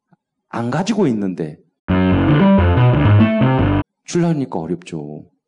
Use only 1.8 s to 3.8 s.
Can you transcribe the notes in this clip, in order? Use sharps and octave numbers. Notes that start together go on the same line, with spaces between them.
F#2
F#1
D3
G3
F2
B2
D2
G#2
A3
C3
G1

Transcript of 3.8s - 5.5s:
줄라니까 어렵죠.